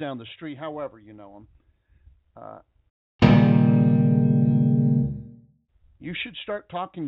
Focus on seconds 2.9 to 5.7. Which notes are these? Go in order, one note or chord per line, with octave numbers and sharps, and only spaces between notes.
C#2 A#2 D#3 G3